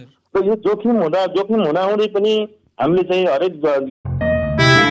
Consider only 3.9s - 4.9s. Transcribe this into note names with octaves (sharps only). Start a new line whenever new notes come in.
F1
E1 E2 A#3 D#5
D2
C3 E4 G4
G#3 D4 A4 F5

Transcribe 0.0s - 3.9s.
र यो जोखिम हुँदा जोखिम हुँदाहुँदै पनि हामीले चाहिँ हरेक